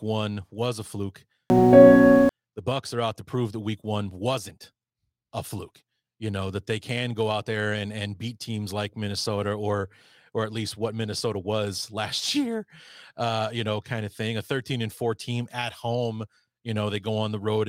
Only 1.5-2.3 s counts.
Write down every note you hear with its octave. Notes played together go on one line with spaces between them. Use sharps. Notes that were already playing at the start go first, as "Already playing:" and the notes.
Already playing: B2 F#3
C#4 C#5